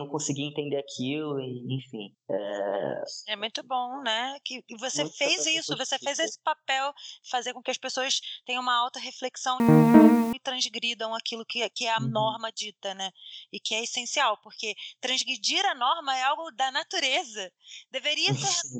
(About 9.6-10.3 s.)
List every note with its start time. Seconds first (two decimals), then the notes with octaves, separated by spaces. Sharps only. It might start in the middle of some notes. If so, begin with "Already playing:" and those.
Already playing: A#3
9.68 D#3
9.94 A3 D#4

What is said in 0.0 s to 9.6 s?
não conseguia entender aquilo, e, enfim. É... é muito bom, né? Que você muito fez isso, você fez esse papel, fazer com que as pessoas tenham uma alta reflexão